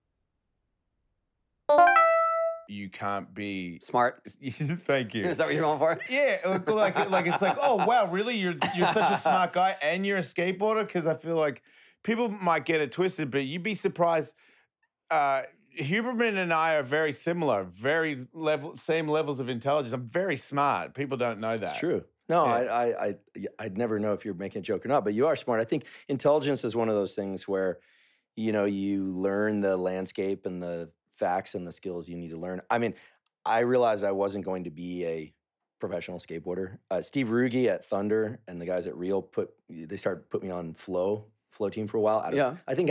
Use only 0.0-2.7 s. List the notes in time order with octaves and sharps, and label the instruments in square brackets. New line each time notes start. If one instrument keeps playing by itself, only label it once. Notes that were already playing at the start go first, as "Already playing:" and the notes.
[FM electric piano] D4
F4
G5
E5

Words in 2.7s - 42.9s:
you can't be. Smart. Thank you. Is that what you're going for? Yeah, like, like like it's like, oh wow, really? You're you're such a smart guy and you're a skateboarder? Because I feel like people might get it twisted, but you'd be surprised. Uh, Huberman and I are very similar, very level, same levels of intelligence. I'm very smart. People don't know that. It's true. No, Yeah. I, I, I, I'd never know if you're making a joke or not, but you are smart. I think intelligence is one of those things where, you know, you learn the landscape and the facts and the skills you need to learn. I mean, I realized I wasn't going to be a professional skateboarder. Uh, Steve Ruge at Thunder and the guys at Real put they started put me on Flow Flow team for a while. Out of, Yeah. I think